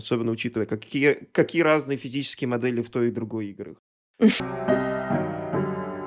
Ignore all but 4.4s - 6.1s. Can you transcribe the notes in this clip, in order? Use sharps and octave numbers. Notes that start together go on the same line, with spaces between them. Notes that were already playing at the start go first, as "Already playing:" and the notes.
Already playing: C2 C3 F#3
C2 C3 G3 D#5
G2 D#3 F#3
F#2 D3 G3